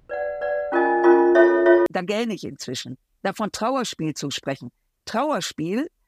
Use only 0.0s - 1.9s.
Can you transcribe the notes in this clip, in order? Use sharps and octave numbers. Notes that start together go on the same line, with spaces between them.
B4 D5 F#5
B4 D5 F#5
C#4 F4 A#4 D#5 G#5
C#4 F4 A#4 D#5 G#5
F4 A4 C#5 E5
F4 A4 C#5 E5